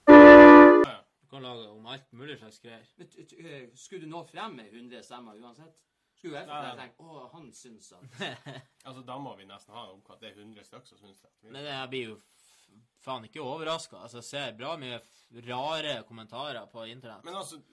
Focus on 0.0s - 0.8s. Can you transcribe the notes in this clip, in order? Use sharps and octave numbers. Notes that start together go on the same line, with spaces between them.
D4 F4 G#4 B4 D5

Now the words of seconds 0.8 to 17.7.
ja. Du kan lage om alt mulig slags greier. Men t- t- eh, Skulle du nå frem med 100 stemmer uansett? Skulle Uefa Nei. tenke å, han syns at Altså, da må vi nesten ha en omkamp. Det er 100 stykker som syns det. Men jeg blir jo faen ikke overraska. Altså, jeg ser bra mye rare kommentarer på internett. Men altså,